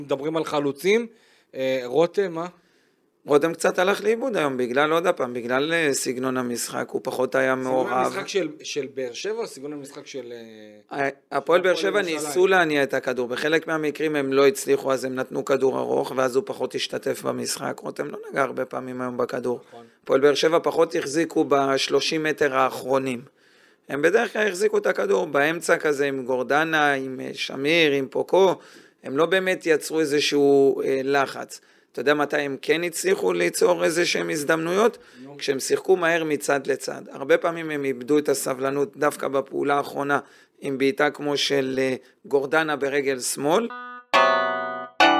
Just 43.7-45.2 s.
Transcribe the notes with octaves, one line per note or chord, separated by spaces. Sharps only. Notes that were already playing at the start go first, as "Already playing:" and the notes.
Already playing: B3
C3 F#3 B3
E3 G3 D4 F#5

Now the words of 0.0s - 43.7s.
מדברים על חלוצים. אה, רותם, מה? רותם קצת הלך לאיבוד היום, בגלל, עוד פעם, בגלל אה, סגנון המשחק, הוא פחות היה סגנון מעורב. המשחק של, של באר שבע או סגנון המשחק של... אה, הפועל באר שבע. ניסו להניע את הכדור, בחלק מהמקרים הם לא הצליחו, אז הם נתנו כדור ארוך, ואז הוא פחות השתתף במשחק. רותם לא נגע הרבה פעמים היום בכדור. נכון. הפועל באר שבע פחות החזיקו ב-30 מטר האחרונים. הם בדרך כלל החזיקו את הכדור באמצע כזה עם גורדנה, עם אה, שמיר, עם פוקו, הם לא באמת יצרו איזשהו אה, לחץ. אתה יודע מתי הם כן הצליחו ליצור איזה שהם הזדמנויות? נו. כשהם שיחקו מהר מצד לצד. הרבה פעמים הם איבדו את הסבלנות דווקא בפעולה האחרונה, עם בעיטה כמו של אה, גורדנה ברגל שמאל,